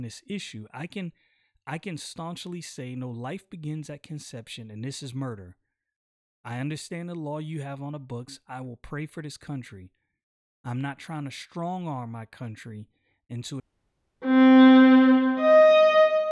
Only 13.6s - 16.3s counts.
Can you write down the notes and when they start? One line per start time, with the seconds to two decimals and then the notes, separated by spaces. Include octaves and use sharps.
14.26 C4
15.41 D#5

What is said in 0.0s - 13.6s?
this issue. I can I can staunchly say no life begins at conception and this is murder. I understand the law you have on the books. I will pray for this country. I'm not trying to strong arm my country into